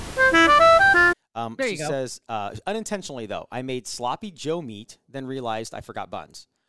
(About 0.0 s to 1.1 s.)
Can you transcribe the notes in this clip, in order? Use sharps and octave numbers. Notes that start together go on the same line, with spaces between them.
C5
E4
D5
E5
G5
F4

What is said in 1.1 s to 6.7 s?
Um, There she you go. says uh, unintentionally though, I made sloppy Joe meat, then realized I forgot buns.